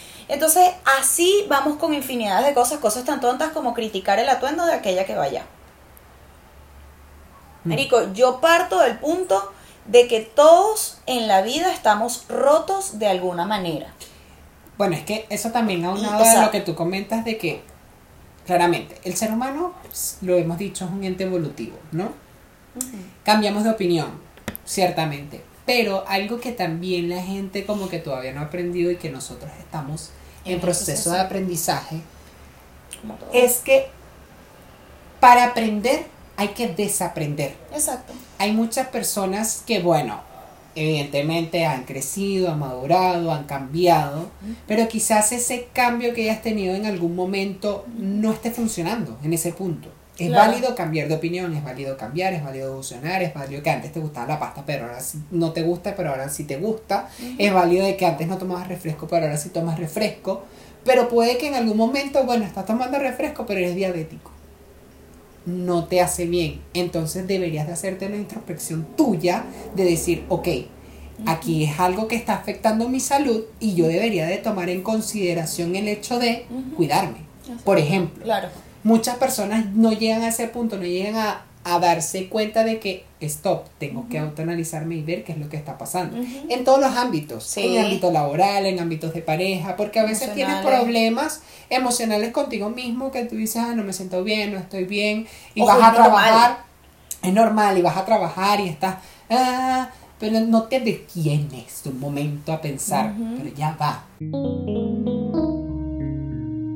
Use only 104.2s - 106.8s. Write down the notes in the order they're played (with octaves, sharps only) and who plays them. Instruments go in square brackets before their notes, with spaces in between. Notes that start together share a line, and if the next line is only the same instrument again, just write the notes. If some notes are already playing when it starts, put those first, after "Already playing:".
Already playing: [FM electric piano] G#2 D#3
C#4
F#2 B3
G#3
F#2 A#3
D#3 B3
E4
C#2 D#4
C#2
C#3
A#2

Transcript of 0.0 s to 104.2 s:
entonces así vamos con infinidades de cosas, cosas tan tontas como criticar el atuendo de aquella que vaya. Marico, yo parto del punto de que todos en la vida estamos rotos de alguna manera. Bueno, es que eso también aunado Y, o sea- a lo que tú comentas de que, claramente, el ser humano, pues, lo hemos dicho, es un ente evolutivo, ¿no? Cambiamos de opinión, ciertamente. Pero algo que también la gente como que todavía no ha aprendido y que nosotros estamos en proceso proceso. de aprendizaje, es que para aprender hay que desaprender. Exacto. Hay muchas personas que, bueno, evidentemente han crecido, han madurado, han cambiado, pero quizás ese cambio que hayas tenido en algún momento no esté funcionando en ese punto. Es Claro. válido cambiar de opinión, es válido cambiar, es válido evolucionar, es válido que antes te gustaba la pasta, pero ahora sí no te gusta, pero ahora sí te gusta. Es válido de que antes no tomabas refresco, pero ahora sí tomas refresco. Pero puede que en algún momento, bueno, estás tomando refresco, pero eres diabético no te hace bien. Entonces deberías de hacerte una introspección tuya de decir, ok, aquí es algo que está afectando mi salud y yo debería de tomar en consideración el hecho de cuidarme. Por ejemplo, Claro. muchas personas no llegan a ese punto, no llegan a, a darse cuenta de que, stop, tengo que autoanalizarme y ver qué es lo que está pasando. Ujú. En todos los ámbitos, Sí. en el ámbito laboral, en ámbitos de pareja, porque a veces tienes problemas emocionales contigo mismo que tú dices, ah, no me siento bien, no estoy bien, y Ojo, vas a normal. trabajar, es normal, y vas a trabajar y estás, ah, pero no te detienes un momento a pensar, pero ya va,